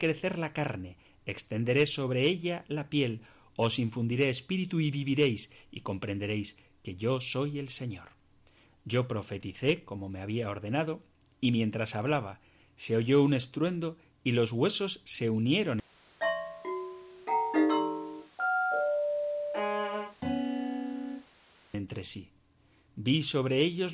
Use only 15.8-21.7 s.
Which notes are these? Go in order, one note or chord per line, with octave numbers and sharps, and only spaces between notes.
D5 E5 A5 C6 C#6
F#4
A4 F#5 G5 A#5
D#4 G4 A4 B4 D5 F5
G4 A4 D5 A#5 C6 E6
F#5 F6
A#4 D5
G#3
B3 C#4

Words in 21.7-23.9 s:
entre sí. Vi sobre ellos